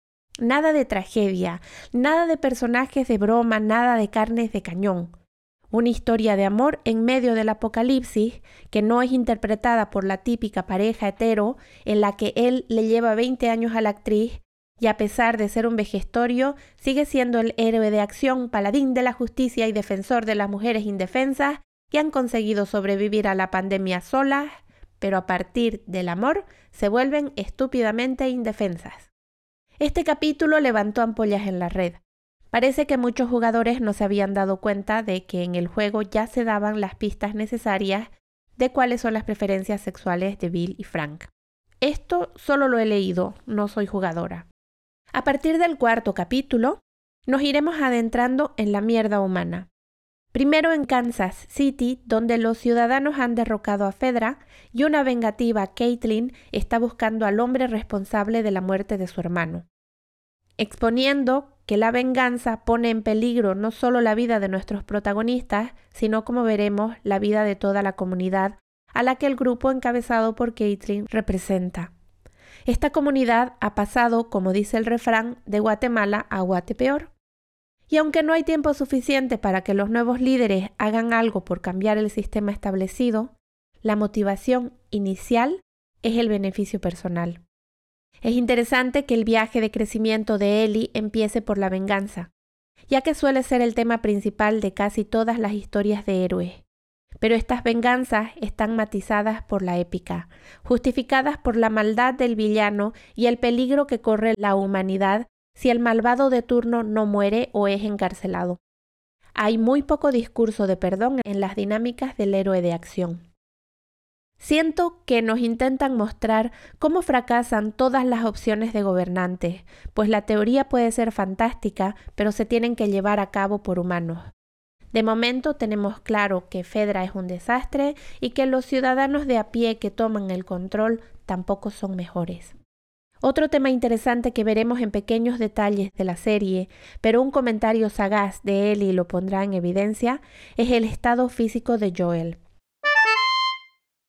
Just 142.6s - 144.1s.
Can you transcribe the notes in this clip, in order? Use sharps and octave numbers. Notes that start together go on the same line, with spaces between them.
D5
A5
A4
C6